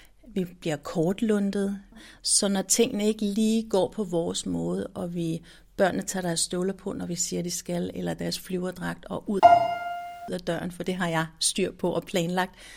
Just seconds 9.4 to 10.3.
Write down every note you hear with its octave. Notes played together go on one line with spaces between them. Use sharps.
F5